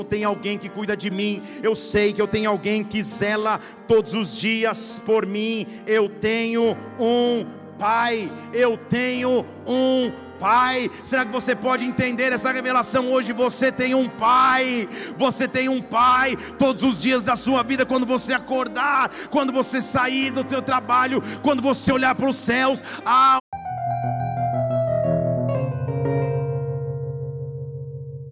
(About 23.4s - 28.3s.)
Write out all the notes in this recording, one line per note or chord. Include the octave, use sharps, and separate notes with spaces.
E2 G5
B2 F#5
F5
B2 G5
B2 F#5
E2 G5
B2 F5
B2 E5
B2 E5
E2 D#5
E2 C#5
B2
B2
C#5
C#3 C5
F#2 B4
C#3 A#4
C#3 A#4
C5